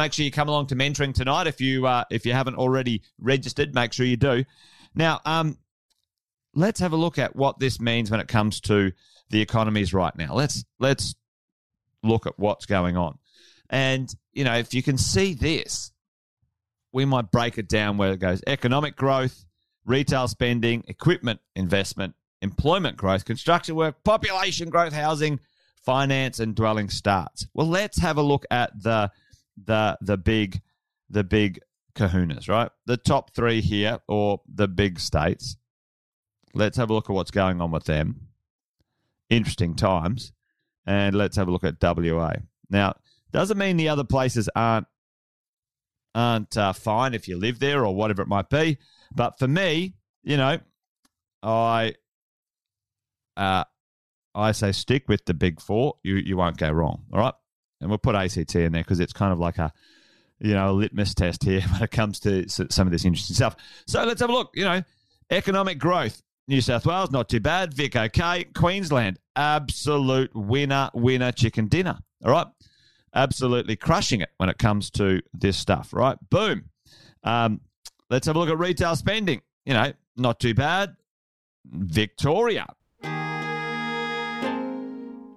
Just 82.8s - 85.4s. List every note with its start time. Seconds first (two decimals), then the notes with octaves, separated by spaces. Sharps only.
83.03 D#3 A#3 G4 G#4 A#4 A5
83.42 G#5
84.42 G#3 C4 C5 A5